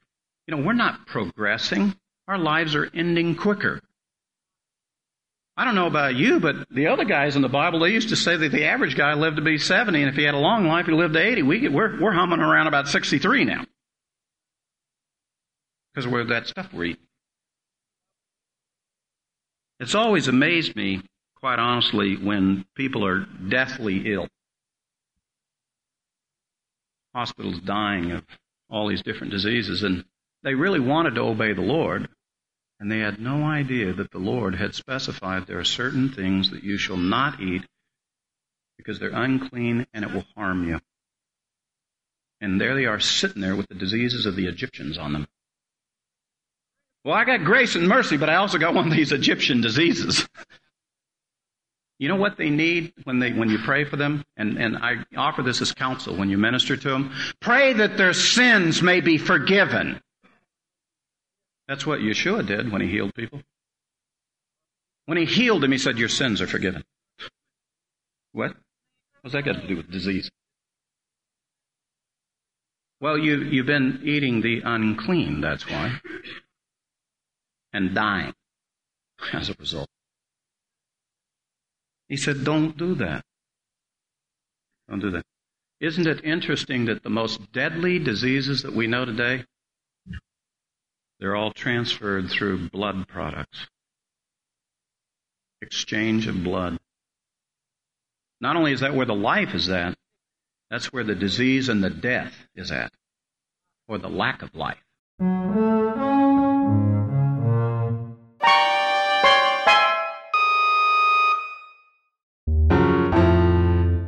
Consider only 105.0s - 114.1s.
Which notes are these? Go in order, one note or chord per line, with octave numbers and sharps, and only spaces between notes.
F#3
A3
C#4
G#2
C#3
A#2
D5 G5 A#5 C#6
C#5 C6
E5 G#5 C6
D#6
D#2
F#2 C#3 F3 F#3
F2 A2 F3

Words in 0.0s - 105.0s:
you know, we're not progressing. Our lives are ending quicker. I don't know about you, but the other guys in the Bible, they used to say that the average guy lived to be 70, and if he had a long life, he lived to 80. We, we're, we're humming around about 63 now. Because we're that stuff we're eating. It's always amazed me quite honestly, when people are deathly ill. Hospitals dying of all these different diseases, and they really wanted to obey the Lord, and they had no idea that the Lord had specified there are certain things that you shall not eat because they're unclean and it will harm you. And there they are sitting there with the diseases of the Egyptians on them. Well, I got grace and mercy, but I also got one of these Egyptian diseases. You know what they need when they when you pray for them? And and I offer this as counsel when you minister to them. Pray that their sins may be forgiven. That's what Yeshua did when he healed people. When he healed them, he said, Your sins are forgiven. What? What's that got to do with disease? Well, you, you've been eating the unclean, that's why. And dying as a result. He said, Don't do that. Don't do that. Isn't it interesting that the most deadly diseases that we know today, they're all transferred through blood products? Exchange of blood. Not only is that where the life is at, that's where the disease and the death is at, or the lack of life